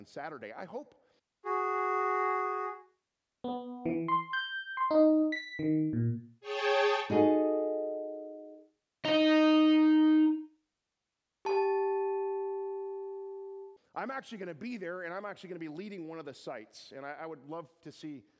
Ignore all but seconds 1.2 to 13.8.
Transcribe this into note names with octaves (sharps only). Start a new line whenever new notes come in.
F#4 G#4
B3
E3
C6
G6
C6
D#4
B6
D#3
A#2
G#4 C#5 G5 A5
D#4 F#4 G#4 A4
D#4 D#5
G4 A5